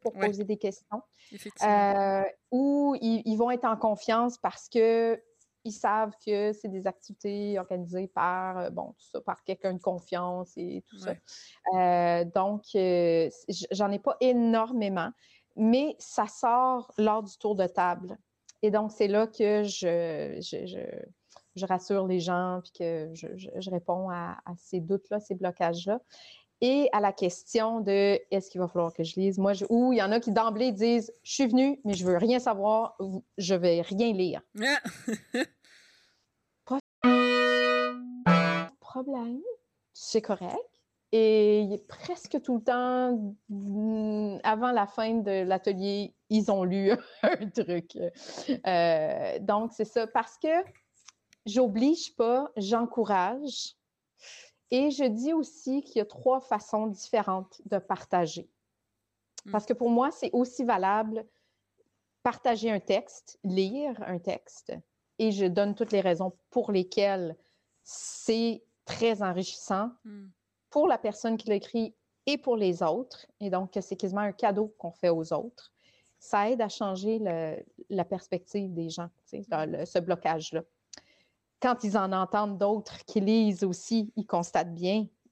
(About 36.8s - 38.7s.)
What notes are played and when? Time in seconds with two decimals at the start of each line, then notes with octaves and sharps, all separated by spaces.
37.04 B3 B4 D#5
38.26 D3 E3 F3 E4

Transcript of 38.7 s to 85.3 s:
de problème, c'est correct. Et presque tout le temps, mm, avant la fin de l'atelier, ils ont lu un truc. Euh, donc, c'est ça. Parce que j'oblige pas, j'encourage. Et je dis aussi qu'il y a trois façons différentes de partager. Hmm. Parce que pour moi, c'est aussi valable partager un texte, lire un texte, et je donne toutes les raisons pour lesquelles c'est très enrichissant hmm. pour la personne qui l'écrit et pour les autres. Et donc, c'est quasiment un cadeau qu'on fait aux autres. Ça aide à changer la perspective des gens, ce blocage-là. Quand ils en entendent d'autres qui lisent aussi, ils constatent bien